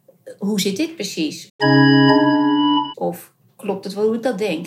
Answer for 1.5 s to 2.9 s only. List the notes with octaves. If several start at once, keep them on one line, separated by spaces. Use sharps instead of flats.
C#3 C#4 D#4 D#5 B5 G#6
D4 B5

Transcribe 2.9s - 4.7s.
Of klopt het wel hoe ik dat denk?